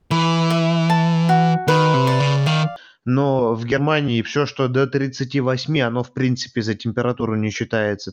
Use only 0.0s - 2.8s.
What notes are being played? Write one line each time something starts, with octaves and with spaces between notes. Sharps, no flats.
E3 B4
E5
A5
F#4
D#3 B4
C3
D5
C#3
D#3 F5